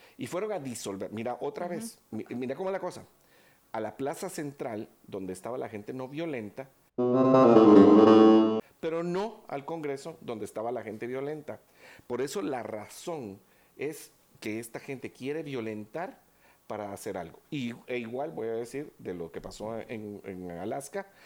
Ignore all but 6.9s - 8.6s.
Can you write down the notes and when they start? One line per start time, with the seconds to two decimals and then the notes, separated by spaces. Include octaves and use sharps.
6.98 B2
7.14 C3
7.24 C3
7.34 C3
7.44 A#2
7.55 A2
7.65 G#2
7.75 G2
7.86 G#2
7.96 A2
8.06 A2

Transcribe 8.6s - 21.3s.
pero no al Congreso, donde estaba la gente violenta. Por eso la razón es que esta gente quiere violentar para hacer algo. Y, e igual voy a decir de lo que pasó en, en Alaska,